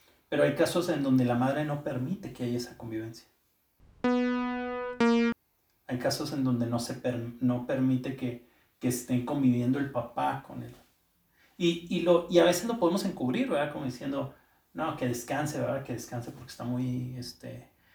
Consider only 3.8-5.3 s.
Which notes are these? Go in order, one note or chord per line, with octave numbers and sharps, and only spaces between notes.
B3
A#3